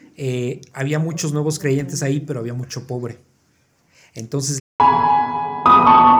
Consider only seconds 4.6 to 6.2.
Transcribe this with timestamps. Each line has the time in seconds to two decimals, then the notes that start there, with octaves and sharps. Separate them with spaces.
4.80 G#5 B5
5.66 B5 D#6
5.86 A5 C#6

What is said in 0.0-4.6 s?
eh, había muchos nuevos creyentes ahí, pero había mucho pobre. Entonces